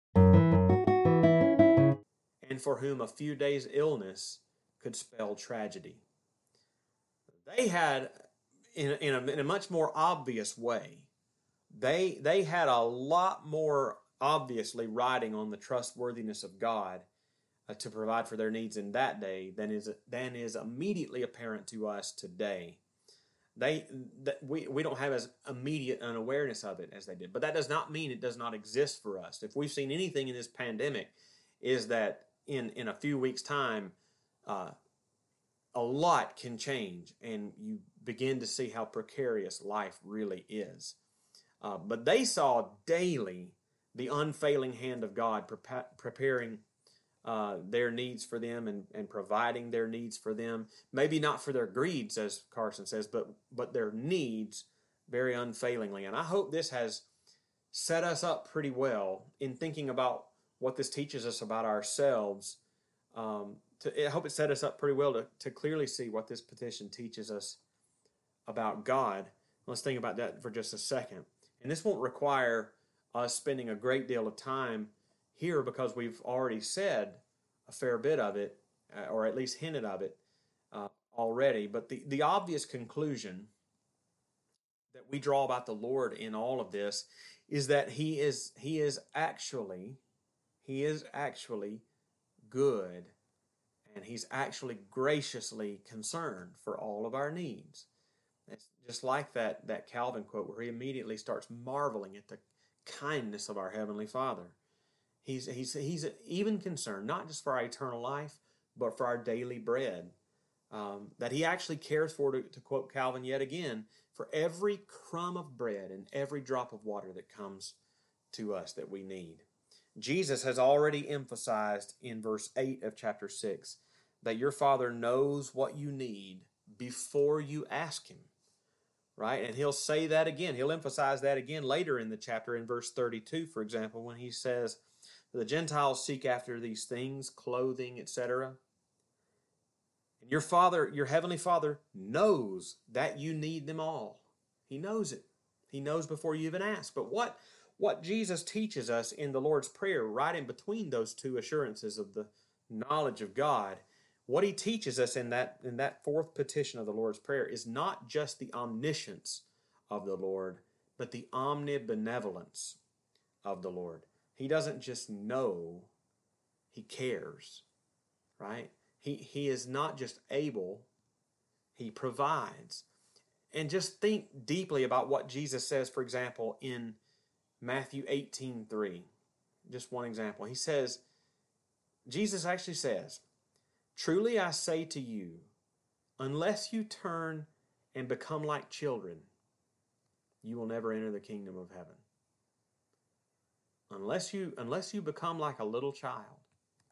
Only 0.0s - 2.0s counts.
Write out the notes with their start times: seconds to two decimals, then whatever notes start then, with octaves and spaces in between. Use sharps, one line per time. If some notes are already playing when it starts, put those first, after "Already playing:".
0.15 F#2
0.33 E3
0.52 F#2
0.69 F#4
0.87 F#4
1.05 E3
1.23 E4
1.41 C#4
1.59 E4
1.77 C#3